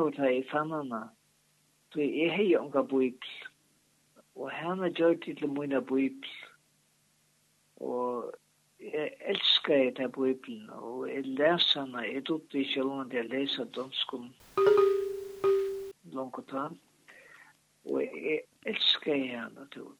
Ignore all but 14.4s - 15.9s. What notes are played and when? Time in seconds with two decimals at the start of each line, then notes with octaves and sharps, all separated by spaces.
14.57 G4
14.67 G#4
14.78 G4
15.44 G4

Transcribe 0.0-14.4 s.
av det i fannene. Så jeg har jo unga bibel. Og henne gjør det til mine bibel. Og jeg elsker jeg den Bibelen, og jeg leser den, jeg tog det ikke om at jeg leser dansk om